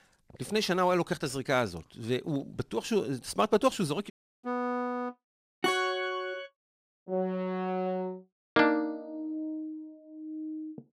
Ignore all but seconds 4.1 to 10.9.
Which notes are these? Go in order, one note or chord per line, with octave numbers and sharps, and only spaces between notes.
B3
F#4 C#5 C#6 F#6
F#3
A#3 D4 D#4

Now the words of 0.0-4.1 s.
לפני שנה הוא היה לוקח את הזריקה הזאת, והוא בטוח שהוא, סמארט בטוח שהוא זורק